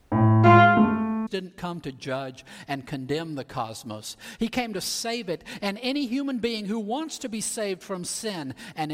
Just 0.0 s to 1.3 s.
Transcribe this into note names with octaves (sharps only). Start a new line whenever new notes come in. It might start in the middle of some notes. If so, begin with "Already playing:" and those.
A2
G#3 F4
A3